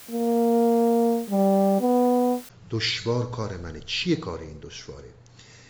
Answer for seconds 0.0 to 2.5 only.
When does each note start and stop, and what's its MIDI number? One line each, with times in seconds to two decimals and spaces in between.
0.11 1.22 58
1.30 1.77 55
1.81 2.34 59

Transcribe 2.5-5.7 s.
دشوار کار منه. چیه کار این دشواره؟